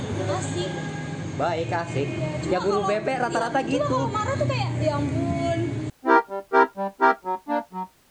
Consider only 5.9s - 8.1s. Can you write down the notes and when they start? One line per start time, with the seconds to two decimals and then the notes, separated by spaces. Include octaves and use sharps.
6.04 C4 E4 G4 A#4
6.29 G3
6.53 C4 E4 G4 A#4
6.77 G3
7.00 C4 E4 G4 A#4
7.25 F#3
7.48 A#3 D4
7.73 F#3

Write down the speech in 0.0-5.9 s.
asik. baik asik Iya, cuma ya guru kalau- BP rata-rata iya, gitu Cuma kalau marah tuh kayak ya ampun.